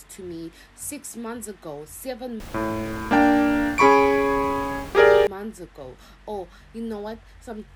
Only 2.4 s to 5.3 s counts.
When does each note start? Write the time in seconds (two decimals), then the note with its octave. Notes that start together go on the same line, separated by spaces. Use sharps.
2.54 A2
3.11 A#3 D4 G5
3.78 C#4 G#4 B5 C#6 D7
4.95 G4 G#4 A#4 D5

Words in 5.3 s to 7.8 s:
months ago, or you know what, some